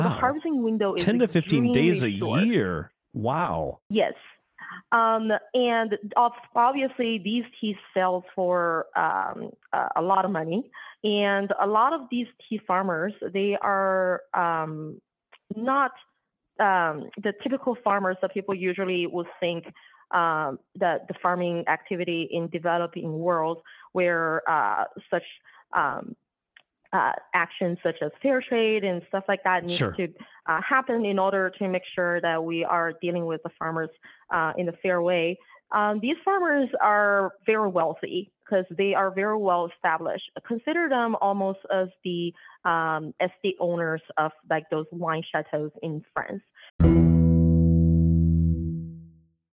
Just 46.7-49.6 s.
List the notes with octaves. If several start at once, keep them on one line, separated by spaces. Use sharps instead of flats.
E2 E3